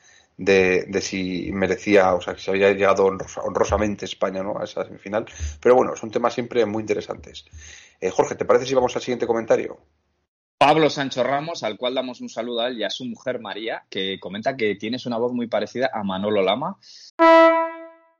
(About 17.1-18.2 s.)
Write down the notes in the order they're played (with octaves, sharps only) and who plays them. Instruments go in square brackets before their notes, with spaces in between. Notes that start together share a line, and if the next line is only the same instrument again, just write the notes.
[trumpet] E4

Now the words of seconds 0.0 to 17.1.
de, de, si merecía, o sea, que se había llegado honrosa, honrosamente España ¿no? a esa semifinal. Pero bueno, son temas siempre muy interesantes. Eh, Jorge, ¿te parece si vamos al siguiente comentario? Pablo Sancho Ramos, al cual damos un saludo a él y a su mujer María, que comenta que tienes una voz muy parecida a Manolo Lama.